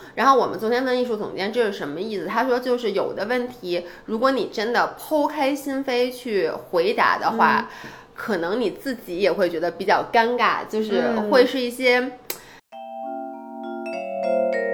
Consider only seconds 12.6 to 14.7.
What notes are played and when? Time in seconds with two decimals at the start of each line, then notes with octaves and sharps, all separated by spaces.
12.72 A#3 E5 G5
13.03 C#4 F4
13.34 A#3
13.63 C#4 F4
13.86 E5
13.93 G3 C#5 F5
14.23 A#3 F4 C5 E5
14.53 G3 A#4 C#5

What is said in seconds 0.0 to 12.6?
然后我们昨天问艺术总监这是什么意思，他说就是有的问题，如果你真的剖开心扉去回答的话。可能你自己也会觉得比较尴尬，就是嗯会是一些